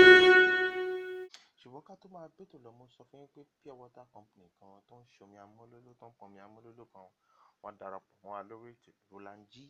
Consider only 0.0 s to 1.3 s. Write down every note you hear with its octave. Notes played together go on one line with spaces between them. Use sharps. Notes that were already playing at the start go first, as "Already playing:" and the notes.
Already playing: F#4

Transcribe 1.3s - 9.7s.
ṣùgbọ́n ká tó máa bẹ́tò lọ mo sọ fún yín pé pure water company kan tó ń ṣomi amọ́lóló tó ń pọnmi amọ́lóló kan wọ́n darapọ̀ mọ́ wa lórí ètò Roland G